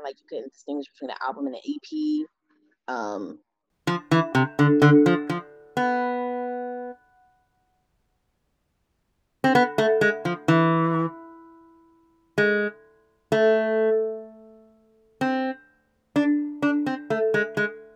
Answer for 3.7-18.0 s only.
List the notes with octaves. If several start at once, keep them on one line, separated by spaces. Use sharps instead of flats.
F3
E3
C3
D3
D3
F3
F3
B3
C4
B3
A3
G#3
F3
E3
G#3
A3
C4
D4
D4
C4
A3
G#3
G#3